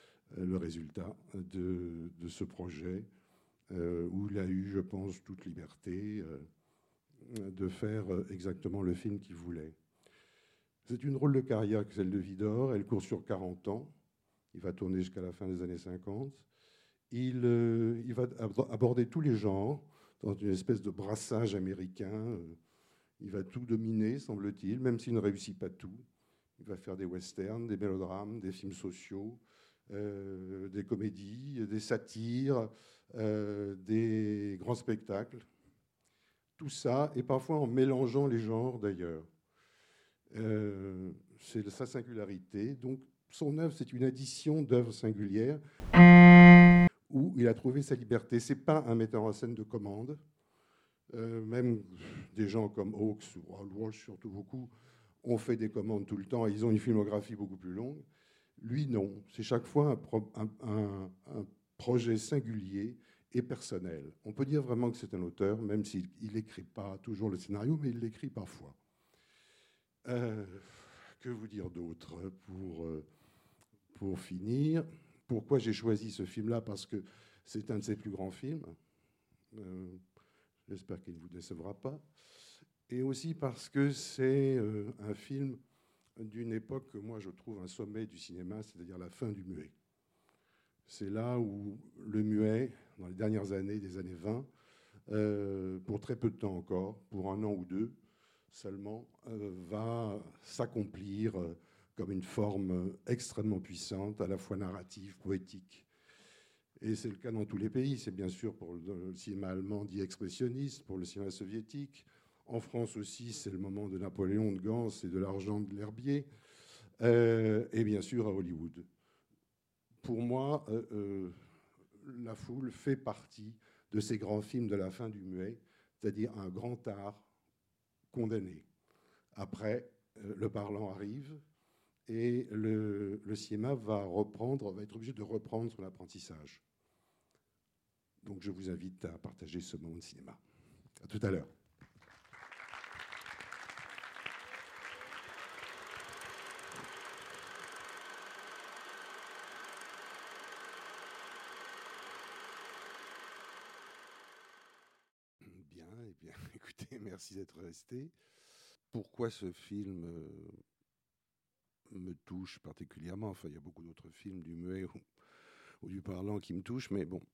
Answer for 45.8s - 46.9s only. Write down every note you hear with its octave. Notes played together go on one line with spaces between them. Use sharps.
F3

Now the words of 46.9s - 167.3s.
où il a trouvé sa liberté. C'est pas un metteur en scène de commande. Euh, même des gens comme Hawks ou Hal Walsh, surtout beaucoup, ont fait des commandes tout le temps. Ils ont une filmographie beaucoup plus longue. Lui, non. C'est chaque fois un, projet singulier et personnel. On peut dire vraiment que c'est un auteur, même s'il n'écrit pas toujours le scénario, mais il l'écrit parfois. Euh, que vous dire d'autre pour, euh, pour finir? Pourquoi j'ai choisi ce film-là? Parce que c'est un de ses plus grands films. Euh, j'espère qu'il ne vous décevra pas. Et aussi parce que c'est un film d'une époque que moi je trouve un sommet du cinéma, c'est-à-dire la fin du muet. C'est là où le muet, dans les dernières années, des années 20, pour très peu de temps encore, pour un an ou deux, seulement euh, va s'accomplir euh, comme une forme extrêmement puissante, à la fois narrative, poétique. Et c'est le cas dans tous les pays. C'est bien sûr pour le cinéma allemand dit expressionniste, pour le cinéma soviétique. En France aussi, c'est le moment de Napoléon, de Gans et de l'argent de l'herbier. Euh, et bien sûr à Hollywood. Pour moi, La Foule fait partie de ces grands films de la fin du muet, c'est-à-dire un grand art condamné. Après, euh, le parlant arrive et le, le, cinéma va reprendre, va être obligé de reprendre son apprentissage. Donc je vous invite à partager ce moment de cinéma. À tout à l'heure. Merci d'être resté. Pourquoi ce film euh, me touche particulièrement? Enfin, il y a beaucoup d'autres films du muet ou, du parlant qui me touchent, mais bon,